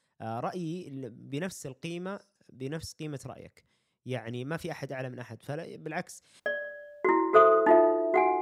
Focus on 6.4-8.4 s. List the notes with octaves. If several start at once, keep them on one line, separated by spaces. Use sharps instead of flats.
D5
E4 F#4
F#4 A4 C5 E5 D#6
D#4 F4 E5
F#4 F#5 G#5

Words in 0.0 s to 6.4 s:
آه، رأيي بنفس القيمة بنفس قيمة رأيك. يعني ما في أحد أعلى من أحد. فبالعكس